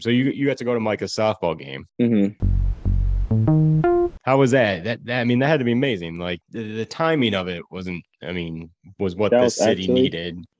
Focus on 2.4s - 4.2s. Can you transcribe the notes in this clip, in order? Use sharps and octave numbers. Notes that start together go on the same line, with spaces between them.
F#1
F#1
A2
D#3
F4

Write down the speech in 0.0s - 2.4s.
So you you got to go to Micah's softball game. Mm-hmm.